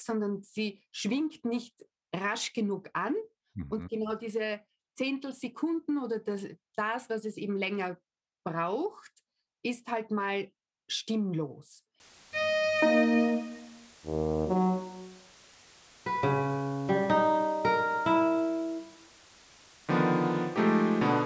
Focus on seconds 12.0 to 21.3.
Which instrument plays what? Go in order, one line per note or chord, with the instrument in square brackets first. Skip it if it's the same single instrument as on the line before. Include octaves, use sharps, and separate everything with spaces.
[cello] D#5
[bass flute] A#3 [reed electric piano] D#4
[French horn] D#2
F#3
[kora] B4
C#3
G3
D#4
A#4
E4
[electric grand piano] D3 D#3 F3 B3
F3 G#3 A3 D#4 G4
B2 D3 B3 D4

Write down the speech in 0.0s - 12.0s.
sondern sie schwingt nicht rasch genug an. Mhm. Und genau diese Zehntelsekunden oder das, das, was es eben länger braucht, ist halt mal stimmlos.